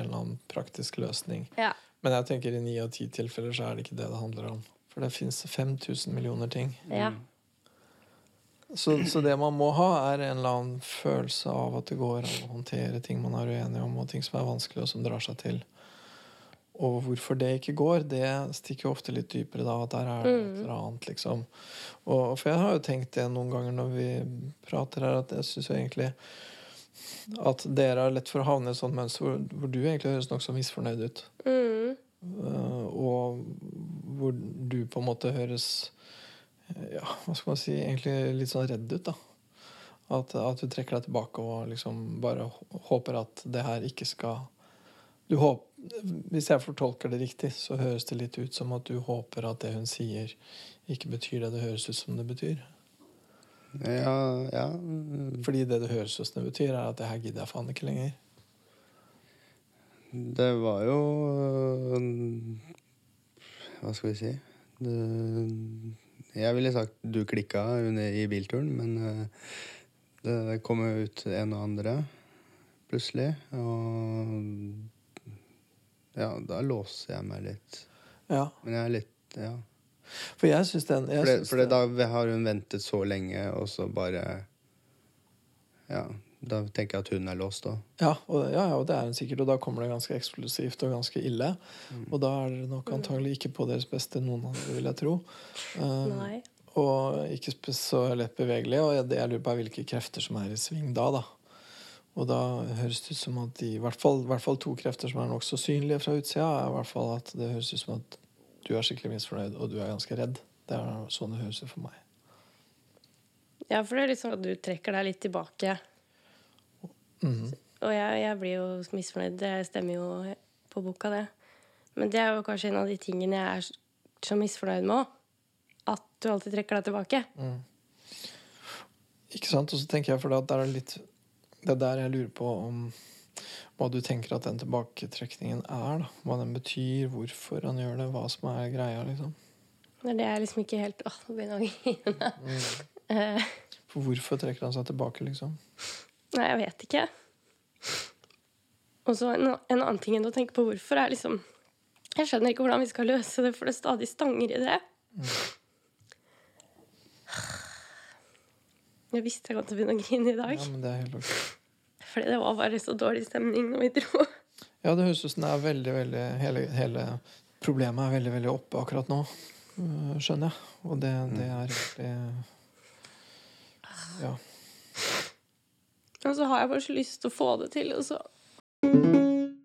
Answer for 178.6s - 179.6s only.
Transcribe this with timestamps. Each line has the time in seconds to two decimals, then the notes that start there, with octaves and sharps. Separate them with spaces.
178.83 C#4
178.93 D3
179.03 E3
179.13 C#4